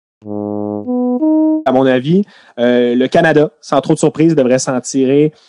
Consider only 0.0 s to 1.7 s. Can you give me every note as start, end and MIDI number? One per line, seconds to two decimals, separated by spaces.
0.24 0.81 44
0.86 1.19 59
1.20 1.57 63